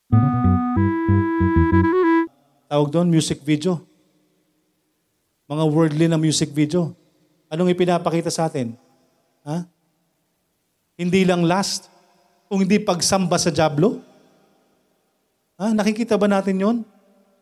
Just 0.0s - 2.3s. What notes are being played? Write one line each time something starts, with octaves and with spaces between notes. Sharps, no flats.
A2 B3
C#3
B2
F#2
G2 E4
G2
F#2
E2
F#2 E4
E4
F#4
E4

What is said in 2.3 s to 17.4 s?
tawag doon, music video. Mga worldly na music video. Anong ipinapakita sa atin? Ha? Hindi lang last, kung hindi pagsamba sa Diablo. Ha? Nakikita ba natin yon?